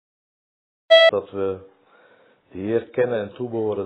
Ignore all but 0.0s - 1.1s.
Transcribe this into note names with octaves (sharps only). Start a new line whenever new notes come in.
E5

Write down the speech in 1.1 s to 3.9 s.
dat we de Heer kennen en toebehoren,